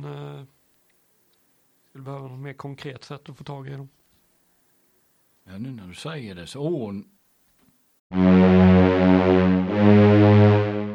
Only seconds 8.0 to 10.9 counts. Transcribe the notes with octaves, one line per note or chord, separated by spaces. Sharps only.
F#2
G#2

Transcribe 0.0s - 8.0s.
eh, skulle behöva något mer konkret sätt att få tag i dem. Ja, nu när du säger det så ån...